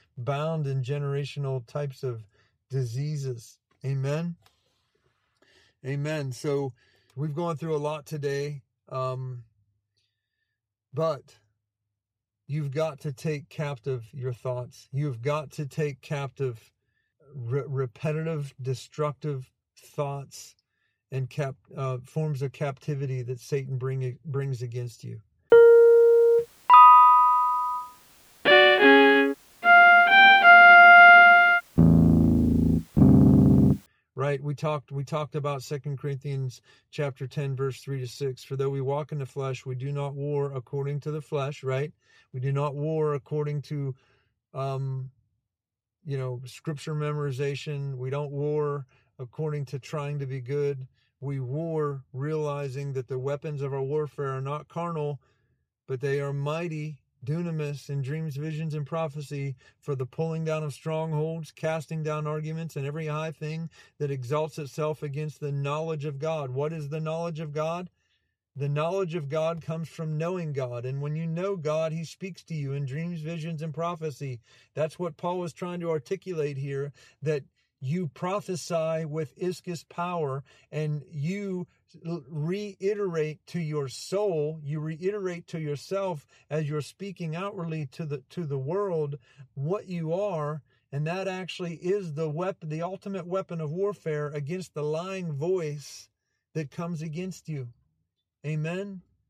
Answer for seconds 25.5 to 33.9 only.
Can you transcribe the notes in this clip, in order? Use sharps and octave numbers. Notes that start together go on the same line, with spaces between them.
A#4
B5 D#6
F#4 D5
C#4 G#4
F5
G5
F5
A1 E2
D2 G2 C3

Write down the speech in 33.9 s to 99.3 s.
Right? We talked we talked about Second Corinthians chapter 10 verse 3 to 6 for though we walk in the flesh we do not war according to the flesh, right? We do not war according to um you know, scripture memorization. We don't war according to trying to be good. We war realizing that the weapons of our warfare are not carnal, but they are mighty, dunamis, in dreams, visions, and prophecy for the pulling down of strongholds, casting down arguments, and every high thing that exalts itself against the knowledge of God. What is the knowledge of God? The knowledge of God comes from knowing God. And when you know God, He speaks to you in dreams, visions, and prophecy. That's what Paul was trying to articulate here that you prophesy with ischus power and you reiterate to your soul you reiterate to yourself as you're speaking outwardly to the to the world what you are And that actually is the weapon, the ultimate weapon of warfare against the lying voice that comes against you. Amen.